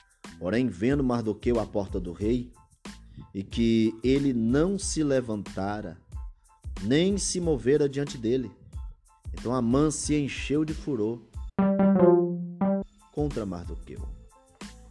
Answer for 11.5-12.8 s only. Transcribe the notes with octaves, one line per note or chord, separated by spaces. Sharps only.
G3
G3
F#3
F3
G3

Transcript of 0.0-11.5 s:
porém vendo Mardoqueu à porta do rei, e que ele não se levantara, nem se movera diante dele. Então Amã se encheu de furor